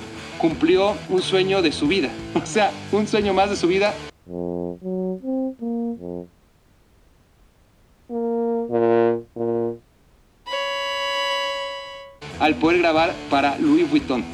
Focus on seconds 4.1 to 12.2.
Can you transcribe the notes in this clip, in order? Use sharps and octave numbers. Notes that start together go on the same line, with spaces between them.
F2
F#3
C4
A#3
F2
A#3
A#2
A#2
C#5 B5